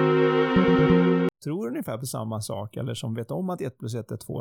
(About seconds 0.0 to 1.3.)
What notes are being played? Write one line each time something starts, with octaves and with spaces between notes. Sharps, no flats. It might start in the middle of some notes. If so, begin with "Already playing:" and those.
Already playing: D#3 C4 F#4 A#4
F#3
F3
D#3
F3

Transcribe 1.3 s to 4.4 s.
tror ungefär på samma sak eller som vet om att 1 plus 1 är 2,